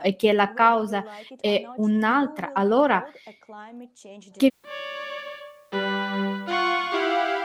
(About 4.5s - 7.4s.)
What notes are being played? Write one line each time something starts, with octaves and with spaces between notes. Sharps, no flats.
C#5 D5
G3 B4
F4 F#5 C#6
E4 G4 F5 F#5